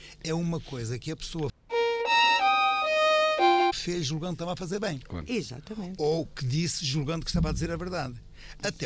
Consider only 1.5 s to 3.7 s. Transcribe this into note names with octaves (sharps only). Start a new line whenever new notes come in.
A#4
A#5 E6
G5 D#6
D#5
F4 G5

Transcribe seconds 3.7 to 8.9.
fez julgando que estava a fazer bem. Claro. Exatamente. Ou que disse julgando que estava a dizer a verdade. Até